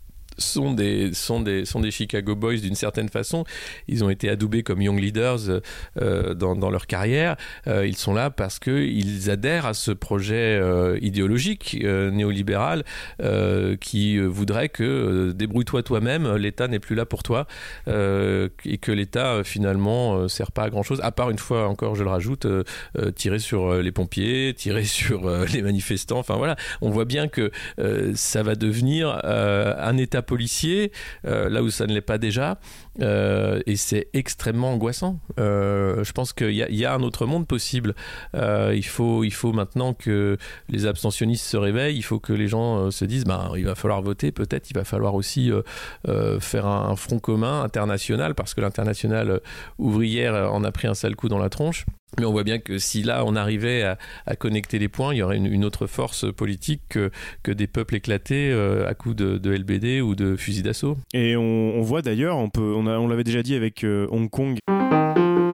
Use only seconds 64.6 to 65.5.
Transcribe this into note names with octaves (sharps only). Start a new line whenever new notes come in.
G3
C4
D#3
F3
F3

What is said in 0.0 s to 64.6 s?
sont des, sont des, sont des Chicago Boys d'une certaine façon. Ils ont été adoubés comme young leaders euh, dans, dans, leur carrière. Euh, ils sont là parce qu'ils adhèrent à ce projet euh, idéologique euh, néolibéral euh, qui voudrait que débrouille-toi toi-même, l'État n'est plus là pour toi et que l'État finalement sert pas à grand-chose, à part une fois encore, je le rajoute, tirer sur les pompiers, tirer sur les manifestants. Enfin voilà, on voit bien que ça va devenir un État policier, euh, là où ça ne l'est pas déjà, Euh, et c'est extrêmement angoissant. Euh, je pense qu'il y, a un autre monde possible. Euh, il, faut, il faut maintenant que les abstentionnistes se réveillent, il faut que les gens se disent bah, il va falloir voter, peut-être il va falloir aussi faire un, front commun international, parce que l'international ouvrière en a pris un sale coup dans la tronche. Mais on voit bien que si là on arrivait à, connecter les points, il y aurait une, autre force politique que, des peuples éclatés à coups de, LBD ou de fusils d'assaut. Et on, voit d'ailleurs, on peut, a, on l'avait déjà dit avec euh, Hong Kong